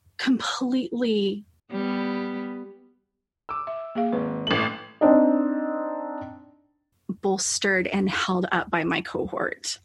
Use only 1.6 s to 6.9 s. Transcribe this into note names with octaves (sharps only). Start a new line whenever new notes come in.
G3 B3
D6 E6
E5
A#3 G#4 F5
G#1 B4
A1 A3 F#7
C4 D4 D#4 D#5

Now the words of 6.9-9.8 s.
bolstered and held up by my cohort.